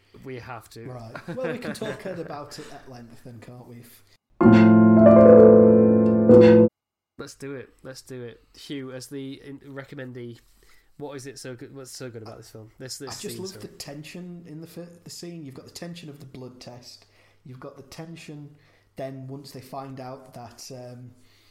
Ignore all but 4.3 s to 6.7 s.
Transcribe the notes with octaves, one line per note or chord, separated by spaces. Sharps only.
A2 F3 F4
E5
D5
C5
B4
A4
A2 F3 B4